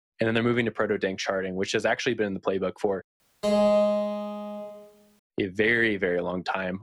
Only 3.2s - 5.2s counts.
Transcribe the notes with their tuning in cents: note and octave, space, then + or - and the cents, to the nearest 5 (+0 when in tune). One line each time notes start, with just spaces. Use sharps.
G#3 +0 D#5 +0